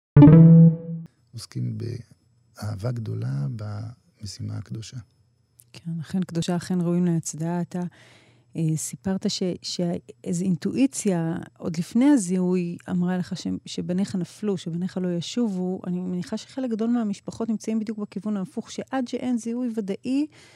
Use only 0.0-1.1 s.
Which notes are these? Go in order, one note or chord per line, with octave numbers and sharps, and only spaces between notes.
D3
D4
D#3
E3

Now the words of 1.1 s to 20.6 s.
עוסקים באהבה גדולה במשימה הקדושה. כן, אכן קדושה, אכן ראויים להצדעה. אתה אה, סיפרת שאיזו אינטואיציה, עוד לפני הזיהוי, אמרה לך ש, שבניך נפלו, שבניך לא ישובו. אני מניחה שחלק גדול מהמשפחות נמצאים בדיוק בכיוון ההפוך, שעד שאין זיהוי ודאי,